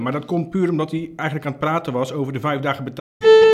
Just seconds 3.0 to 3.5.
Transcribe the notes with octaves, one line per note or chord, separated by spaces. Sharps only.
A4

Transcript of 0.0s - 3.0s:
Maar dat komt puur omdat hij eigenlijk aan het praten was over de vijf dagen